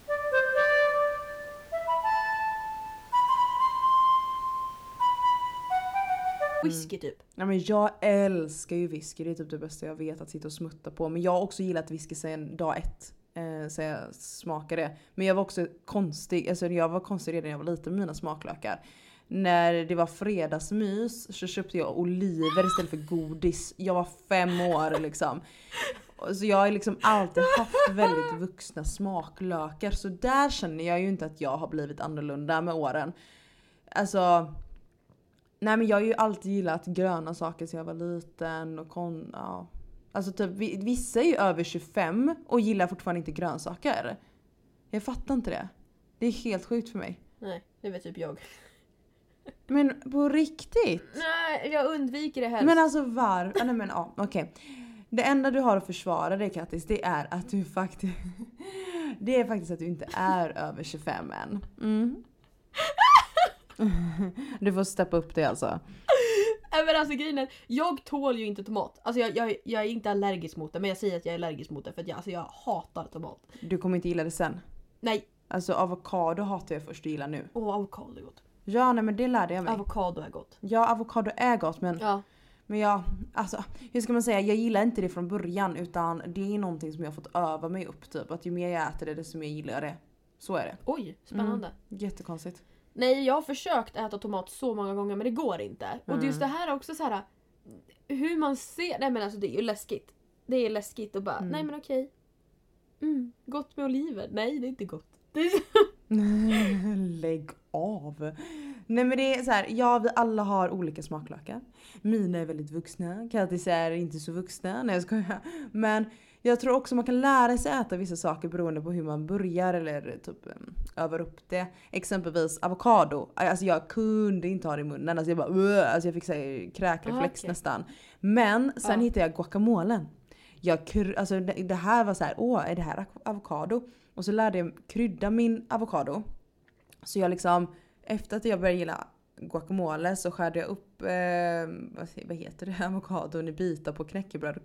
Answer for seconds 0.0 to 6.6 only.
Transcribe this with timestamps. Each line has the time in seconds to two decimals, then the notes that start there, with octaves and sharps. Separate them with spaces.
0.08 D5
0.32 C5
0.55 D5
1.72 E5
1.88 B5
2.03 A5
3.13 B5
3.29 C6
3.36 B5
3.60 C6
3.83 C6
5.00 B5
5.23 B5
5.70 F#5
5.94 G5
6.09 F#5
6.25 F#5
6.40 D5